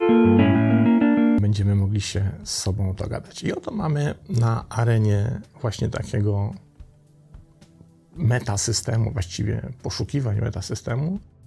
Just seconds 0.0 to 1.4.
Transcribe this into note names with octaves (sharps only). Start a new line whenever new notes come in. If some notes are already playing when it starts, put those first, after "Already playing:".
Already playing: F4 A4
A#3
G2
A2 C#4 E4
A2
A#3
A#3
A#3 D4
A#3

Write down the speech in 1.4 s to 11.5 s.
będziemy mogli się z sobą dogadać. I oto mamy na arenie właśnie takiego metasystemu, właściwie poszukiwań metasystemu,